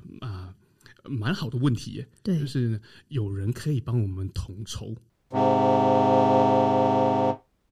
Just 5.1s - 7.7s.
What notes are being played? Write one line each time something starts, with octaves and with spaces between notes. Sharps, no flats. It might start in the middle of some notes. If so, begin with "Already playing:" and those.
G#2 C3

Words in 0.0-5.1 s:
啊、呃、蛮好的问题耶，对，就是有人可以帮我们统筹